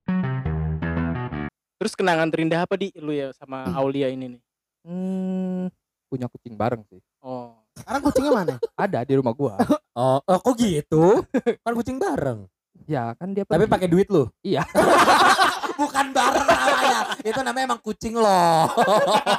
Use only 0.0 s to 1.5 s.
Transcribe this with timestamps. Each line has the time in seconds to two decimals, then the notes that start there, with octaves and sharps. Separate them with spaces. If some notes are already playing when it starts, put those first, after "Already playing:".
0.08 F#3
0.23 C3
0.45 D#2
0.82 E2
0.96 E2
1.14 B2
1.31 D2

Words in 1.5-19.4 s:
terus kenangan terindah apa di lu ya sama Aulia ini nih Hmm, punya kucing bareng sih. oh Sekarang kucingnya mana? Ada di rumah gua. Oh, oh, kok gitu? Kan kucing bareng. ya kan dia Tapi pakai duit lu. Iya. Bukan bareng. Itu namanya emang kucing loh.